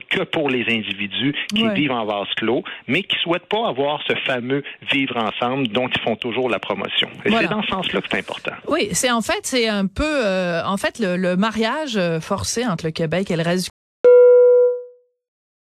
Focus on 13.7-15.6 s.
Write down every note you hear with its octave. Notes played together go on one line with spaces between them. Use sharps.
B4